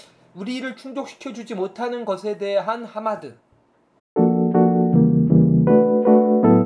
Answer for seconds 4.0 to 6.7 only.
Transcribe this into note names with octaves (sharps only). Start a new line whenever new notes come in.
F3 A#3 D4 F#4 A4
F3 A#3 D4 F#4 A4
E2 C#3 E3 G3 A#3
E2 C#3 E3 G3 A#3
A3 D4 F#4 B4
A3 D4 F#4 B4
A2 F#3 B3 E4 A4